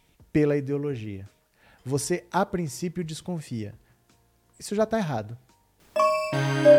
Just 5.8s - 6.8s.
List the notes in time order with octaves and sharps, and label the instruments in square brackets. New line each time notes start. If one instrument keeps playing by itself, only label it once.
[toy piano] D#5 C#6 [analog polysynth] D7 E7
[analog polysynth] C#3 D#4 G6
[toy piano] D5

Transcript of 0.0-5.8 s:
pela ideologia. Você, a princípio, desconfia. Isso já está errado.